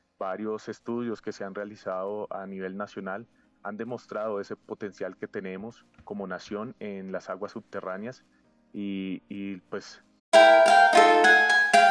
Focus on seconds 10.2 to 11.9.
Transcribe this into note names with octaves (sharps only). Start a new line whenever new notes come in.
E4 A#4 G5
A#4 F5 G5
D#4 F4 A4
F#5 G#5
G#5
F5 G5